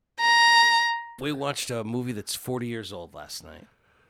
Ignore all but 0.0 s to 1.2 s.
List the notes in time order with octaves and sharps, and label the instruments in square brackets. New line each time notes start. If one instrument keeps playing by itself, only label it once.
[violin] A#5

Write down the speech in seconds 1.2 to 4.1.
We watched a movie that's 40 years old last night.